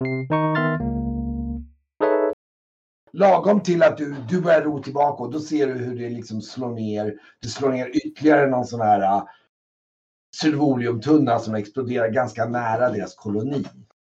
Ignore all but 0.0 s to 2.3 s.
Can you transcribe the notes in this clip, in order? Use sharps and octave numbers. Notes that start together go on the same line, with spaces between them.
C3 C7
D#3 D#4 C#6
D#3 B3 E5 C6 F6 A6
C#2 A#3
D#4 G#4 A4 B4 C#5 E5